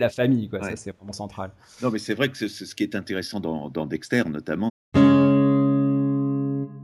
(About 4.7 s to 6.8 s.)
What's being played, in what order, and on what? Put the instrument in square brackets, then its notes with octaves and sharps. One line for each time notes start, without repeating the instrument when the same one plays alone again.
[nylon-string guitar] C#3 G#3 C#4